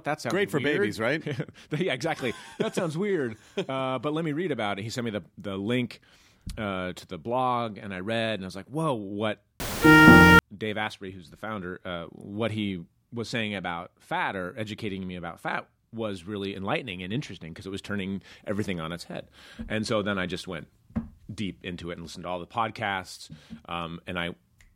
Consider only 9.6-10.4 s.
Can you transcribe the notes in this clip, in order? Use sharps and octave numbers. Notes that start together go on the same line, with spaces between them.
D#3 A#4
F2